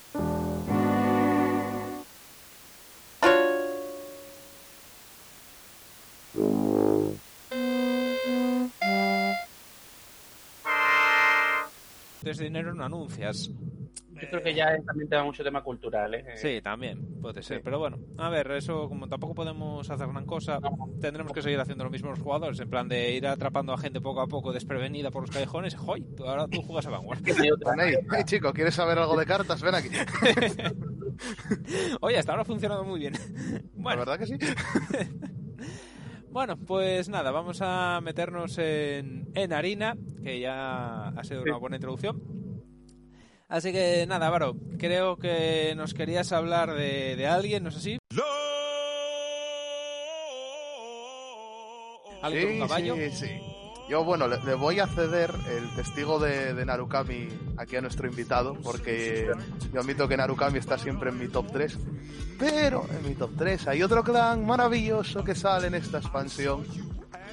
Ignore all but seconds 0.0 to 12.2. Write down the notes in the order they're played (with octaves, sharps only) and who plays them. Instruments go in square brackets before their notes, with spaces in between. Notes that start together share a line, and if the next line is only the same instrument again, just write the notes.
[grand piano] E1 D4
[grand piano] G#1 G#2 [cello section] B3 D4 F#4
[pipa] D4 F4 F#4 C#5
[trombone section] G#1
[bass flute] B3 [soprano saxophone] C5
[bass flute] B3
[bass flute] G3 [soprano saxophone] F5
[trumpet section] D4 A4 A#4 C5 D#5 C6